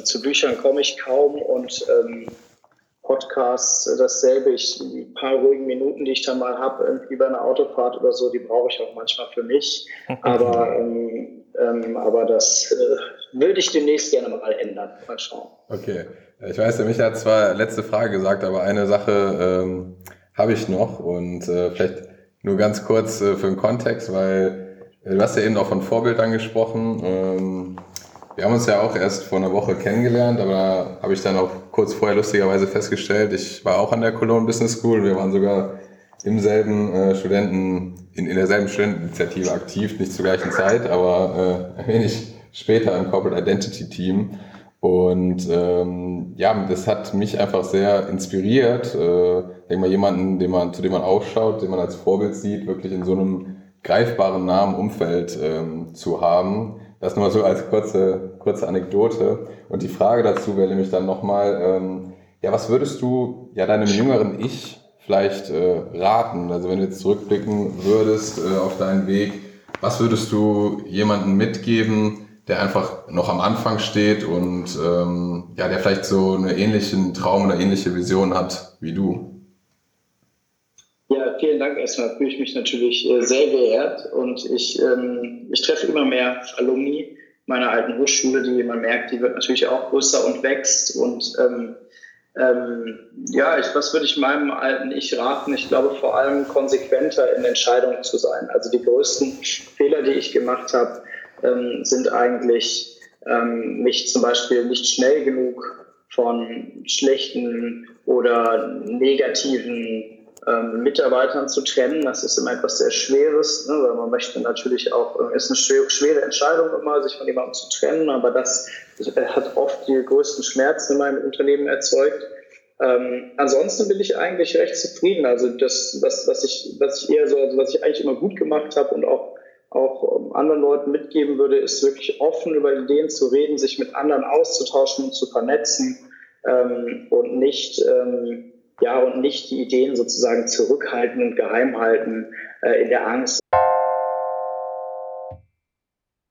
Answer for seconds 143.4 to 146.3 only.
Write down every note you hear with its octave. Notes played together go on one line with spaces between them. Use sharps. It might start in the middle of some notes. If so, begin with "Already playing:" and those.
C5 D#5 F5 F#5 A5 C6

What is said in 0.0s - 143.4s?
zu Büchern komme ich kaum und ähm, Podcasts dasselbe. Ich, die paar ruhigen Minuten, die ich dann mal habe, irgendwie bei einer Autofahrt oder so, die brauche ich auch manchmal für mich. Aber, ähm, ähm, aber das äh, würde ich demnächst gerne mal ändern. Mal schauen. Okay. Ich weiß, der Michael hat zwar letzte Frage gesagt, aber eine Sache ähm, habe ich noch und äh, vielleicht nur ganz kurz äh, für den Kontext, weil Du hast ja eben auch von Vorbild angesprochen. Ähm, wir haben uns ja auch erst vor einer Woche kennengelernt, aber da habe ich dann auch kurz vorher lustigerweise festgestellt, ich war auch an der Cologne Business School. Wir waren sogar im selben äh, Studenten, in, in derselben Studenteninitiative aktiv, nicht zur gleichen Zeit, aber äh, ein wenig später im Corporate Identity Team. Und ähm, ja, das hat mich einfach sehr inspiriert. Äh, denke mal, jemanden, den man, zu dem man aufschaut, den man als Vorbild sieht, wirklich in so einem greifbaren nahen Umfeld ähm, zu haben. Das nur mal so als kurze, kurze Anekdote. Und die Frage dazu wäre nämlich dann nochmal, ähm, ja, was würdest du ja deinem jüngeren Ich vielleicht äh, raten? Also wenn du jetzt zurückblicken würdest äh, auf deinen Weg, was würdest du jemandem mitgeben, der einfach noch am Anfang steht und ähm, ja, der vielleicht so einen ähnlichen Traum oder ähnliche Vision hat wie du. Ja, vielen Dank erstmal. Fühle ich mich natürlich äh, sehr geehrt und ich, ähm, ich treffe immer mehr Alumni meiner alten Hochschule, die man merkt, die wird natürlich auch größer und wächst und ähm, ähm, ja, ich, was würde ich meinem alten Ich raten? Ich glaube vor allem konsequenter in Entscheidungen zu sein. Also die größten Fehler, die ich gemacht habe, ähm, sind eigentlich ähm, mich zum Beispiel nicht schnell genug von schlechten oder negativen ähm, Mitarbeitern zu trennen. Das ist immer etwas sehr Schweres, ne, weil man möchte natürlich auch, äh, ist eine schwere Entscheidung immer, sich von jemandem zu trennen, aber das, das hat oft die größten Schmerzen in meinem Unternehmen erzeugt. Ähm, ansonsten bin ich eigentlich recht zufrieden. Also das, was, was ich, was ich eher so, also was ich eigentlich immer gut gemacht habe und auch auch ähm, anderen Leuten mitgeben würde, ist wirklich offen über Ideen zu reden, sich mit anderen auszutauschen und zu vernetzen ähm, und nicht ähm, ja und nicht die Ideen sozusagen zurückhalten und geheim halten äh, in der Angst,